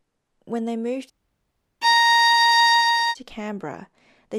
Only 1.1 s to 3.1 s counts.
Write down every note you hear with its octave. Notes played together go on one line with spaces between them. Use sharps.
A#5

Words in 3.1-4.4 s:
to Canberra, they